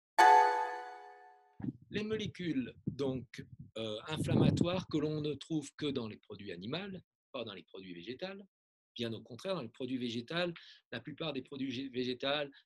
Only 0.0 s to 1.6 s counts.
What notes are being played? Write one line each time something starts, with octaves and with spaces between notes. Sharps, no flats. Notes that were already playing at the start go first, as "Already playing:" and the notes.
G#4 B4 F#5 A5